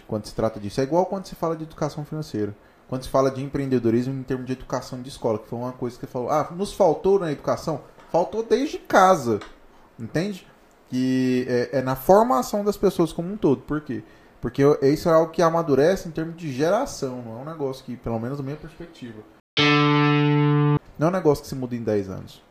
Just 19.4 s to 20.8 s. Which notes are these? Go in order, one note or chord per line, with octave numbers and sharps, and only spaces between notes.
D3